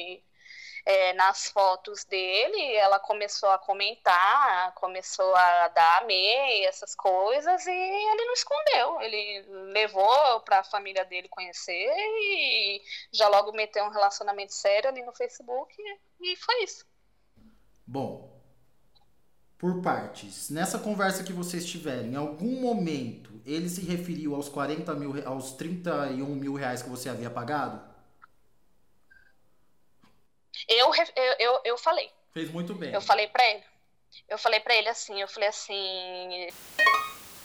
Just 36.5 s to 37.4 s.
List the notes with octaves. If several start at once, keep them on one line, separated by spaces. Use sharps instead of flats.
D#5
C#6
D#6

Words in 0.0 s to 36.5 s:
é, nas fotos dele, ela começou a comentar, começou a dar amei, essas coisas, e ele não escondeu. Ele levou para a família dele conhecer e já logo meteu um relacionamento sério ali no Facebook, e foi isso. Bom, por partes. Nessa conversa que vocês tiveram, em algum momento ele se referiu aos 40 mil, aos 31 mil reais que você havia pagado? Eu, eu, eu, eu falei. Fez muito bem. Eu falei para ele. Eu falei para ele assim, eu falei assim,